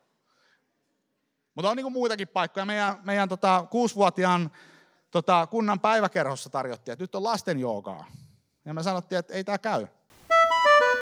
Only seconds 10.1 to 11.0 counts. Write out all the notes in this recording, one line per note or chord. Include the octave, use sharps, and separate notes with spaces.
E5
B5
D5
B4